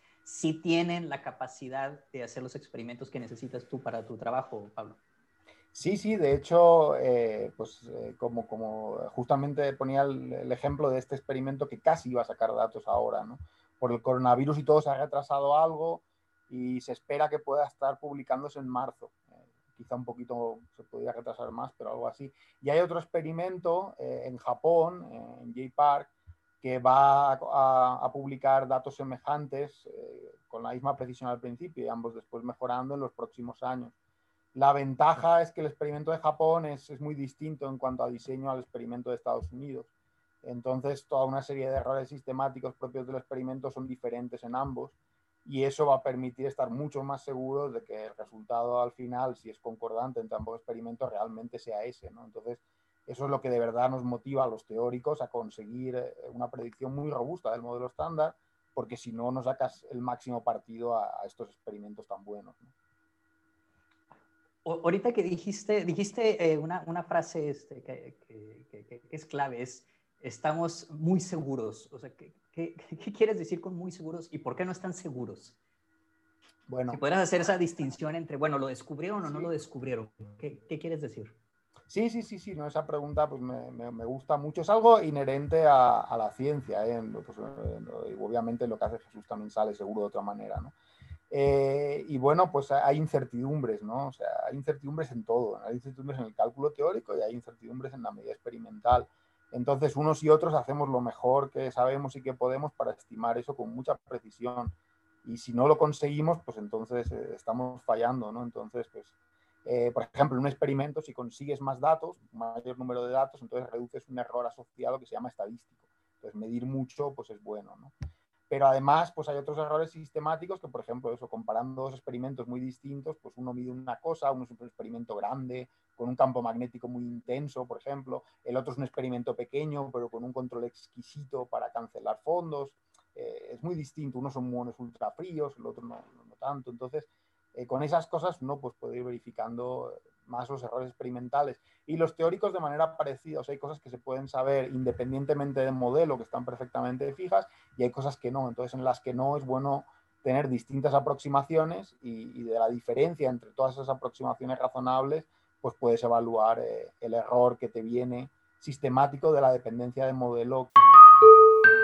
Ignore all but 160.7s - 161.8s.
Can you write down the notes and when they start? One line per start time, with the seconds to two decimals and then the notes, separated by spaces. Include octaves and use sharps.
160.76 C#6
160.94 D#6
161.22 A4
161.64 G6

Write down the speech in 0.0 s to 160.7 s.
sí tienen la capacidad de hacer los experimentos que necesitas tú para tu trabajo, Pablo. Sí, sí, de hecho, eh, pues eh, como, como justamente ponía el, el, ejemplo de este experimento que casi iba a sacar datos ahora, ¿no? Por el coronavirus y todo se ha retrasado algo, y se espera que pueda estar publicándose en marzo. Eh, quizá un poquito se podría retrasar más, pero algo así. Y hay otro experimento eh, en Japón, en J-Park, que va a, publicar datos semejantes eh, con la misma precisión al principio y ambos después mejorando en los próximos años. La ventaja es que el experimento de Japón es, es muy distinto en cuanto a diseño al experimento de Estados Unidos. Entonces, toda una serie de errores sistemáticos propios del experimento son diferentes en ambos y eso va a permitir estar mucho más seguros de que el resultado al final, si es concordante entre ambos experimentos, realmente sea ese. ¿no? Entonces, eso es lo que de verdad nos motiva a los teóricos a conseguir eh, una predicción muy robusta del modelo estándar, porque si no, no sacas el máximo partido a, estos experimentos tan buenos. Ahorita que dijiste, dijiste eh, una, una, frase este, que, que, que, es clave, es estamos muy seguros. O sea, ¿qué, qué, quieres decir con muy seguros y por qué no están seguros? Bueno. Si pudieras hacer esa distinción entre, bueno, ¿lo descubrieron o no lo descubrieron? ¿Qué, ¿Qué, quieres decir? Sí, sí, sí, sí, no, esa pregunta pues me, me, gusta mucho. Es algo inherente a, a la ciencia, ¿eh? pues, eh, obviamente lo que hace Jesús también sale seguro de otra manera, ¿no? Eh, y bueno, pues hay incertidumbres, ¿no? O sea, hay incertidumbres en todo. Hay incertidumbres en el cálculo teórico y hay incertidumbres en la medida experimental. Entonces, unos y otros hacemos lo mejor que sabemos y que podemos para estimar eso con mucha precisión. Y si no lo conseguimos, pues entonces eh, estamos fallando, ¿no? Entonces, pues, eh, por ejemplo, en un experimento, si consigues más datos, mayor número de datos, entonces reduces un error asociado que se llama estadístico. Entonces, medir mucho, pues es bueno, ¿no? Pero además pues hay otros errores sistemáticos que, por ejemplo, eso, comparando dos experimentos muy distintos, pues uno mide una cosa, uno es un experimento grande, con un campo magnético muy intenso, por ejemplo, el otro es un experimento pequeño, pero con un control exquisito para cancelar fondos, eh, es muy distinto, unos son muones ultra fríos, el otro no, no, tanto, entonces eh, con esas cosas uno pues, puede ir verificando más los errores experimentales. Y los teóricos de manera parecida, o sea, hay cosas que se pueden saber independientemente del modelo, que están perfectamente fijas, y hay cosas que no. Entonces, en las que no es bueno tener distintas aproximaciones y, de la diferencia entre todas esas aproximaciones razonables, pues puedes evaluar eh, el error que te viene sistemático de la dependencia de modelo